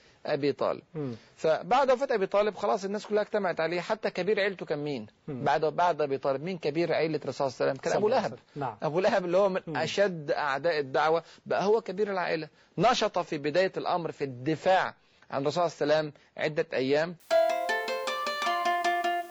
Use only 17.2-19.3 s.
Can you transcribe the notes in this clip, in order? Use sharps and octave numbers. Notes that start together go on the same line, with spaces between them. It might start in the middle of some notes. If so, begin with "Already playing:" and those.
E4 F5
C5
A4
C5
D5 D6
D5
D6
F4 C6
F4
F4 D6
F4